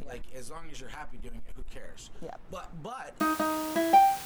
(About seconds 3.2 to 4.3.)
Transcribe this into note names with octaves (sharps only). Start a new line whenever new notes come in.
D#4
D#4
E4
G5